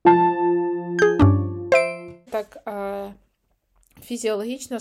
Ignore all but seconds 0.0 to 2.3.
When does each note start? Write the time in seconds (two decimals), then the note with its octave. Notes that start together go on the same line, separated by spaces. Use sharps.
0.05 F3 A5
0.99 G#4 G6
1.20 G2 C#4 D4
1.72 C5 E5 D7